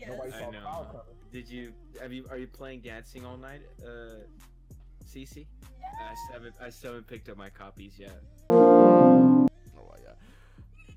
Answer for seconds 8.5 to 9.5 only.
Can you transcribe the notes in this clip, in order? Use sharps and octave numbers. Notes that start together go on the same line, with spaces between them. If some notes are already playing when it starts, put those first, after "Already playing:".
Already playing: F3 A#3
D4
G3
C3
D4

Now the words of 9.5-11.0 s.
Oh yeah.